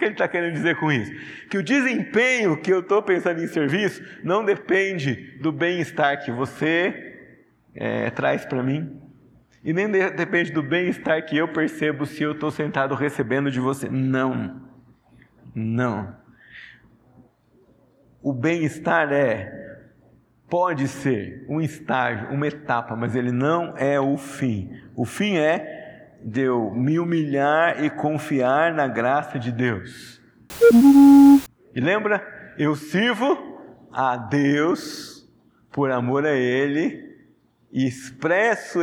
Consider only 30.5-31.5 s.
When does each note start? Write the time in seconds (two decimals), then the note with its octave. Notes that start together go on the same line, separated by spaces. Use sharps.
30.61 A#4
30.72 A#3
30.83 C#4
30.93 C#4